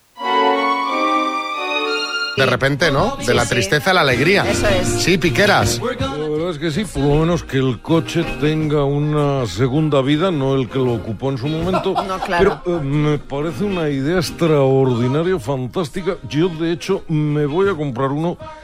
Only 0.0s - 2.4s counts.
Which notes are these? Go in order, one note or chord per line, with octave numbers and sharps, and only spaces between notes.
A#3 C#4 F#4 A4 B5
C#6
C4 D#4 G4 D6
D4 F#4 A4 D#6
F6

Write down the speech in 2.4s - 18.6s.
de repente, ¿no? De la sí. tristeza a la alegría. Eso es. Sí, piqueras. La verdad es que sí, por lo menos que el coche tenga una segunda vida, no el que lo ocupó en su momento. No, claro. Pero eh, me parece una idea extraordinaria, fantástica. Yo, de hecho, me voy a comprar uno.